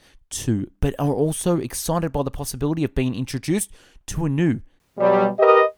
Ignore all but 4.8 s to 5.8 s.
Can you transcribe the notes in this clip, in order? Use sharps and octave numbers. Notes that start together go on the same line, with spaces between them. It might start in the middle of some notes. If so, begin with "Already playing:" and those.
B2 F#3 G3
G4 A#4 B4 D#5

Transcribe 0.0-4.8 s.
too, but are also excited by the possibility of being introduced to a new,